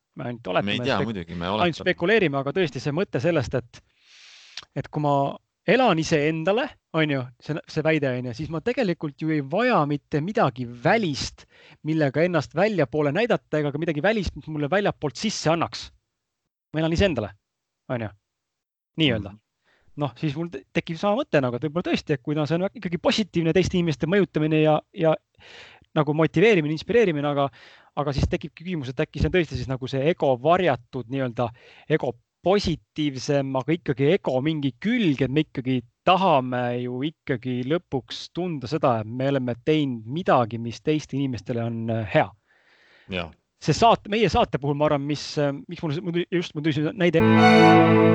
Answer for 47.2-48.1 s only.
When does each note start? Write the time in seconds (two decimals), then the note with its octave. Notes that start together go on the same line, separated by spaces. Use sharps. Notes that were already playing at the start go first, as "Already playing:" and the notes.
Already playing: A2 E3 A3
47.39 F#5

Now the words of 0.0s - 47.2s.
me ainult oletame. me ei tea muidugi, me oletame. ainult spekuleerime, aga tõesti see mõte sellest, et, et kui ma elan iseendale, on ju, see, see väide on ju, siis ma tegelikult ju ei vaja mitte midagi välist, millega ennast väljapoole näidata ega ka midagi välist, mis mulle väljapoolt sisse annaks. ma elan iseendale, on ju, nii-öelda. Mhm. noh, siis mul tekib sama mõte nagu, et võib-olla tõesti, et kuna see on ikkagi positiivne teiste inimeste mõjutamine ja, ja nagu motiveerimine, inspireerimine, aga, aga siis tekibki küsimus, et äkki see on tõesti siis nagu see ego varjatud nii-öelda ego positiivsem, aga ikkagi ego mingi külg, et me ikkagi tahame ju ikkagi lõpuks tunda seda, et me oleme teinud midagi, mis teistele inimestele on äh, hea. see saate, meie saate puhul ma arvan, mis, äh, miks mul just, mul tuli näide